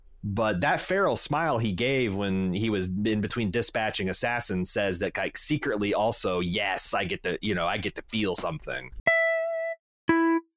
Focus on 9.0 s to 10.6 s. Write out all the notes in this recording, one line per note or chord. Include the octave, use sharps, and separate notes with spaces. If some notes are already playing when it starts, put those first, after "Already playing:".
E5
E4